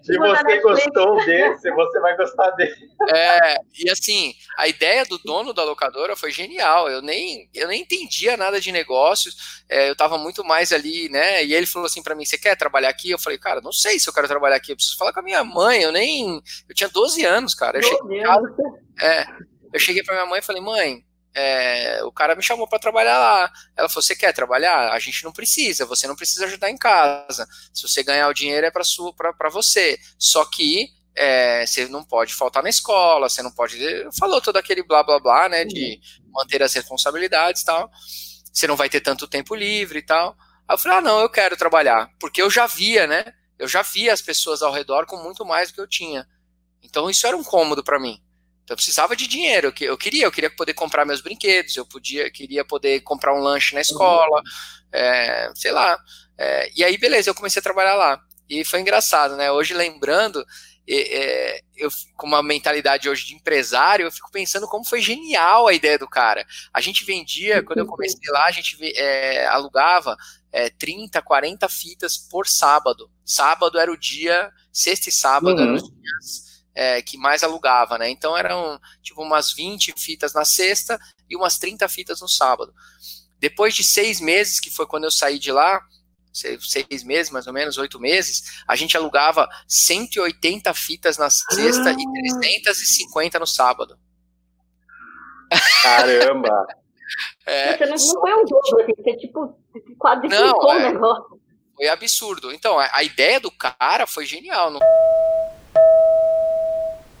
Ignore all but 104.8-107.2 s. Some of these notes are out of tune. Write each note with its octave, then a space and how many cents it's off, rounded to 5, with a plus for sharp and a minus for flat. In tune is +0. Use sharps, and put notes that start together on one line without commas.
E5 -25
E5 -30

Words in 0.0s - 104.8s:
Se você gostou desse, você vai gostar dele. É, e assim, a ideia do dono da locadora foi genial. Eu nem, eu nem entendia nada de negócios. É, eu tava muito mais ali, né? E ele falou assim para mim: Você quer trabalhar aqui? Eu falei, cara, não sei se eu quero trabalhar aqui. Eu preciso falar com a minha mãe. Eu nem. Eu tinha 12 anos, cara. Eu cheguei, casa, é, eu cheguei pra minha mãe e falei: Mãe, é, o cara me chamou para trabalhar lá. Ela falou: Você quer trabalhar? A gente não precisa, você não precisa ajudar em casa. Se você ganhar o dinheiro é para para você. Só que é, você não pode faltar na escola, você não pode. Falou todo aquele blá blá blá, né? De manter as responsabilidades e tal. Você não vai ter tanto tempo livre e tal. Aí eu falei: Ah, não, eu quero trabalhar. Porque eu já via, né? Eu já via as pessoas ao redor com muito mais do que eu tinha. Então isso era um cômodo para mim. Então eu precisava de dinheiro, eu queria, eu queria poder comprar meus brinquedos, eu podia, queria poder comprar um lanche na escola, é, sei lá. É, e aí, beleza, eu comecei a trabalhar lá. E foi engraçado, né? Hoje, lembrando, é, eu com uma mentalidade hoje de empresário, eu fico pensando como foi genial a ideia do cara. A gente vendia, quando eu comecei lá, a gente é, alugava é, 30, 40 fitas por sábado. Sábado era o dia, sexta e sábado uhum. eram os dias é, que mais alugava, né? Então eram tipo umas 20 fitas na sexta e umas 30 fitas no sábado. Depois de seis meses, que foi quando eu saí de lá, seis meses, mais ou menos, oito meses, a gente alugava 180 fitas na sexta ah. e 350 no sábado. Caramba! É, você não, não foi um dobro, assim, você tipo quadriplicou o é, negócio foi absurdo. Então, a, ideia do cara foi genial.